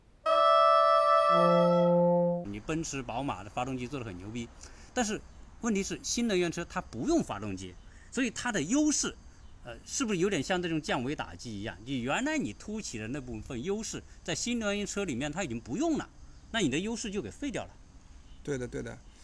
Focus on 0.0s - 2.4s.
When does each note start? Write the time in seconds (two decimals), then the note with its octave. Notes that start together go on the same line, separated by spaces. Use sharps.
0.26 D5 E5
1.31 F3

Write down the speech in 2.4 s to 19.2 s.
你奔驰、宝马的发动机做的很牛逼，但是问题是新能源车它不用发动机，所以它的优势，呃，是不是有点像这种降维打击一样？你原来你凸起的那部分优势，在新能源车里面它已经不用了，那你的优势就给废掉了。对的，对的，